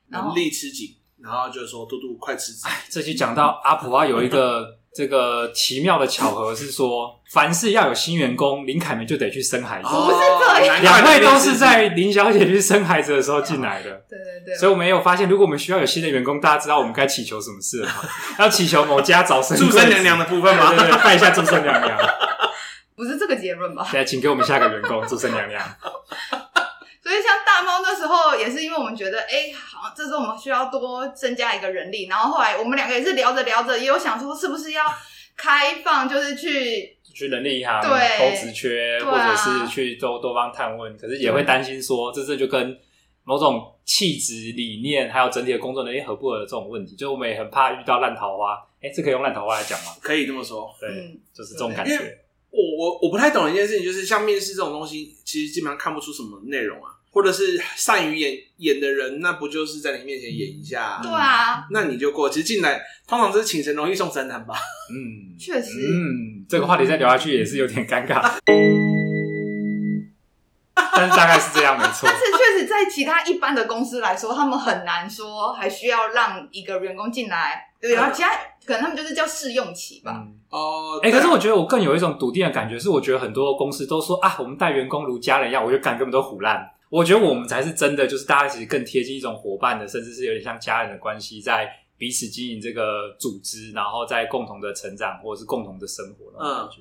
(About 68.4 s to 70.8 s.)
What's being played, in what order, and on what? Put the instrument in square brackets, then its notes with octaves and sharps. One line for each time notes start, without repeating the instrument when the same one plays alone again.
[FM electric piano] D#3 G#3 B6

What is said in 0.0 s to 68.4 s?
人力吃紧，然后就是说杜杜快辞职。哎，这期讲到阿普啊有一个。这个奇妙的巧合是说，凡是要有新员工，林凯梅就得去生孩子。不是这样，两位都是在林小姐去生孩子的时候进来的。对对对。所以我们也有发现，如果我们需要有新的员工，大家知道我们该祈求什么事了吗？要祈求某家早生祝生娘娘的部分吗？对对对，拜一下祝生娘娘。不是这个结论吧？现在请给我们下个员工祝生娘娘。所以像大猫那时候也是因为我们觉得，哎，好，这时候我们需要多增加一个人力。然后后来我们两个也是聊着聊着，也有想说是不是要开放，就是去去人力银行对投职缺，啊、或者是去多多方探问。可是也会担心说，这这就跟某种气质理念还有整体的工作能力合不合的这种问题。就我们也很怕遇到烂桃花。哎，这可以用烂桃花来讲吗？可以这么说，对，嗯、就是这种感觉。我我我不太懂一件事情，就是像面试这种东西，其实基本上看不出什么内容啊。或者是善于演演的人，那不就是在你面前演一下？对啊，那你就过。其实进来通常都是请神容易送神难吧？嗯， 确实。嗯，这个话题再聊下去也是有点尴尬，